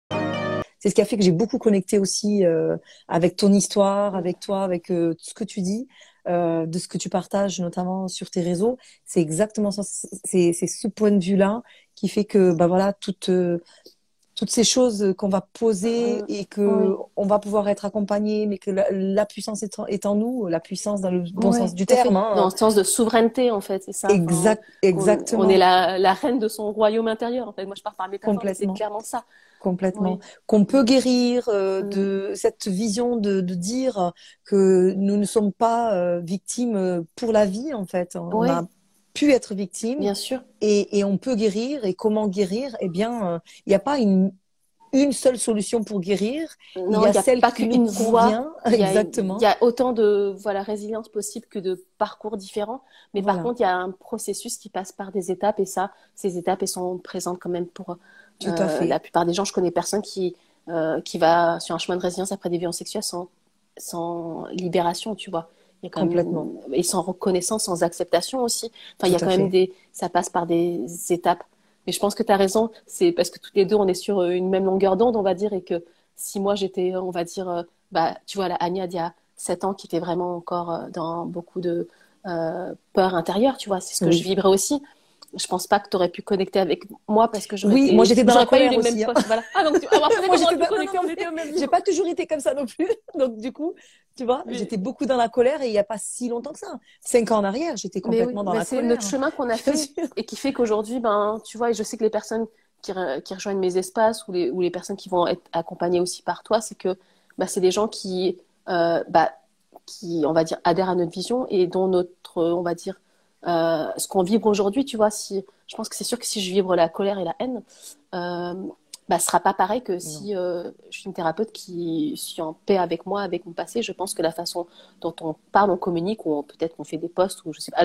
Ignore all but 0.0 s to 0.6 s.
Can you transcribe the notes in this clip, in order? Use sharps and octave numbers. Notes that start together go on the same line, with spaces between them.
G#2 D#3 F#3 A#3 D#5
D5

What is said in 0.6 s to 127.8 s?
c'est ce qui a fait que j'ai beaucoup connecté aussi avec ton histoire, avec toi, avec tout ce que tu dis, de ce que tu partages, notamment sur tes réseaux. C'est exactement ça. C'est ce point de vue-là qui fait que, bah voilà, toute toutes ces choses qu'on va poser et que on va pouvoir être accompagné, mais que la, puissance est en, nous, la puissance dans le bon sens du terme. Hein. Dans le sens de souveraineté, en fait, c'est ça. Exact, exactement. On, est la, la, reine de son royaume intérieur, en fait. Moi, je pars par mes c'est clairement ça. Complètement. Qu'on peut guérir euh, mm. de cette vision de, de, dire que nous ne sommes pas euh, victimes pour la vie, en fait. On a pu être victime. Bien sûr. Et, et on peut guérir. Et comment guérir? Eh bien, euh, il n'y a pas une, une seule solution pour guérir. Non, il y a, celle pas qu'une voie. Exactement. Il y a autant de voilà résilience possible que de parcours différents. Mais par contre, il y a un processus qui passe par des étapes et ça, ces étapes, elles sont présentes quand même pour Tout à euh, fait. la plupart des gens. Je connais personne qui euh, qui va sur un chemin de résilience après des violences sexuelles sans sans libération, tu vois. Il y a quand Complètement. Même, et sans reconnaissance, sans acceptation aussi. Enfin, il y a quand même des, ça passe par des étapes. Mais je pense que tu as raison. C'est parce que toutes les deux, on est sur une même longueur d'onde, on va dire, et que si moi j'étais, on va dire, euh, bah, tu vois, la Anya d'il y a 7 ans qui était vraiment encore euh, dans beaucoup de euh, peur intérieure, tu vois, c'est ce que je vibrais aussi je pense pas que tu aurais pu connecter avec moi parce que je oui moi j'étais dans la colère pas eu les aussi, mêmes hein. voilà. ah donc tu... après, moi j'étais j'ai pas toujours été comme ça non plus. Donc du coup tu vois j'étais beaucoup dans la colère et il y a pas si longtemps que ça. Cinq ans en arrière j'étais complètement dans la colère. c'est notre chemin qu'on a fait et qui fait qu'aujourd'hui ben tu vois et je sais que les personnes qui, qui rejoignent mes espaces ou les ou les personnes qui vont être accompagnées aussi par toi c'est que bah, c'est des gens qui euh, bah qui on va dire adhèrent à notre vision et dont notre on va dire euh, ce qu'on vibre aujourd'hui, tu vois, si je pense que c'est sûr que si je vibre la colère et la haine, euh, bah, ce sera pas pareil que si euh, je suis une thérapeute qui suis en paix avec moi, avec mon passé. Je pense que la façon dont on parle, on communique, ou peut-être qu'on fait des posts, ou je sais pas,